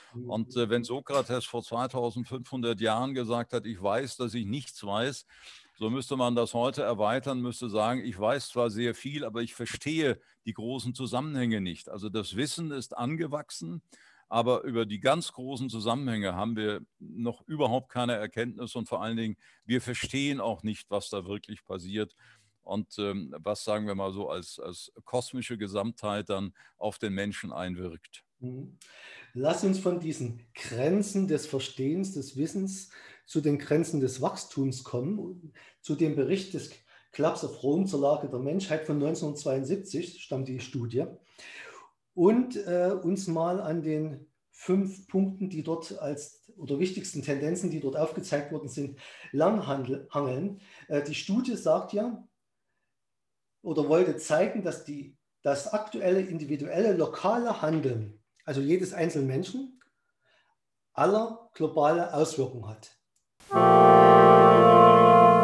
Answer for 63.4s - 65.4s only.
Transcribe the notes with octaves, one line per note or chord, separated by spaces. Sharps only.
A#2 F3 A3 G4
F4